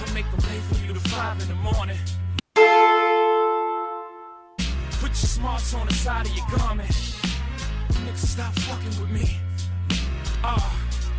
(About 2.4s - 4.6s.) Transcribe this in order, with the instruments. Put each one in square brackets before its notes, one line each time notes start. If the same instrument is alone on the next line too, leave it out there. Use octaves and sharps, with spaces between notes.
[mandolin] F4 A4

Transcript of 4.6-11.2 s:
Put your smarts on the side of your garment. Nigga, stop fucking with me. Ah,